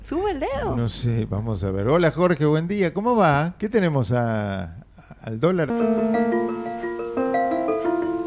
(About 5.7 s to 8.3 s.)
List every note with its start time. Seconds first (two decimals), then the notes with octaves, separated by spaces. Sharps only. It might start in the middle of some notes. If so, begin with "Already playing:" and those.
Already playing: A#3
5.80 A3 A#4
5.98 A3 A#4
6.14 A#3 F5
6.32 F4
6.49 A#4
6.66 F5
6.83 F4
6.99 A#4
7.17 C4 A#4
7.34 F5
7.51 E4 F5
7.68 E4 A4
7.85 E4 F4
8.02 E4 F4